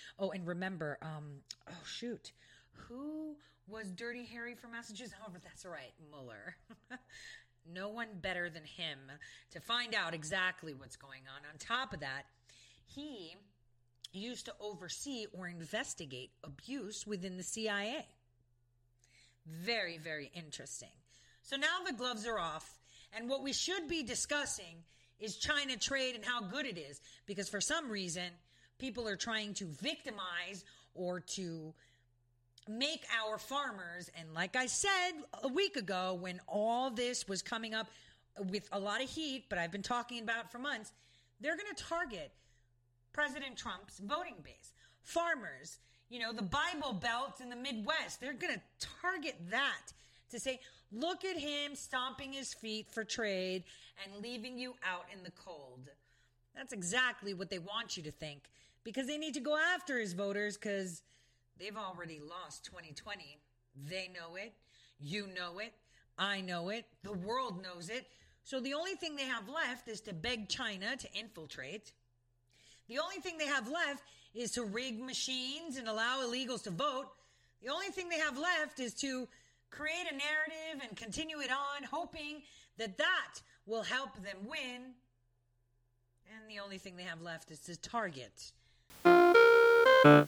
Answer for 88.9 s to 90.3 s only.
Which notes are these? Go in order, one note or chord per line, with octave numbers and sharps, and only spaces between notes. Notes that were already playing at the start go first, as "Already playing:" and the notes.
F4
A#4
C5
D3